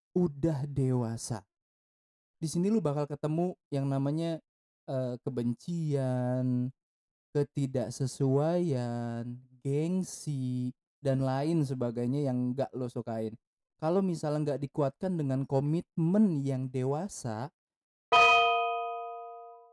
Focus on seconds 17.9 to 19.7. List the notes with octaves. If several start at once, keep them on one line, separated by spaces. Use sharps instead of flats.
A#4 F5 B5 D#6 D#7 G7